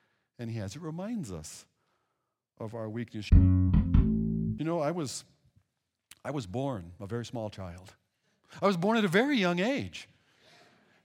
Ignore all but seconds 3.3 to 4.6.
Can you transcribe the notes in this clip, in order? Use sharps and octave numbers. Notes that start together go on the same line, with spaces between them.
F#2
F2
A1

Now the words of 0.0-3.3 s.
And He has. It reminds us of our weakness.